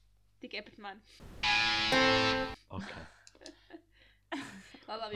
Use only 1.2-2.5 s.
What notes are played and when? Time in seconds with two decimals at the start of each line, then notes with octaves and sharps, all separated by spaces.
1.44 A2 G#5
1.92 A3 C4 A4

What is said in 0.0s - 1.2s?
Tikai pret mani.